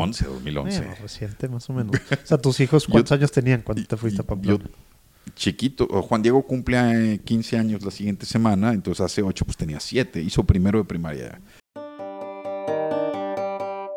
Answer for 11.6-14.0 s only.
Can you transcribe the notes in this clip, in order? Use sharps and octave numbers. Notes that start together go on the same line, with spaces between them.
D4
G3
D4
G3
D#3
D4
G3
G3
G3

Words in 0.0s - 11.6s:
2011, 2011. Bueno, reciente más o menos. O sea, tus hijos, ¿cuántos años tenían cuando te fuiste a Pamplona? Yo, chiquito, Juan Diego cumple eh, 15 años la siguiente semana, entonces hace 8 pues tenía 7, hizo primero de primaria.